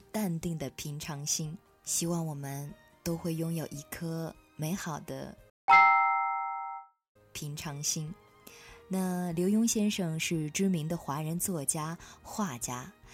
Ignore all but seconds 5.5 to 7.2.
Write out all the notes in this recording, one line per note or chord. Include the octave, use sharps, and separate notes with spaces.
G5 A#5 E6 C7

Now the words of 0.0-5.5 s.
淡定的平常心。希望我们都会拥有一颗美好的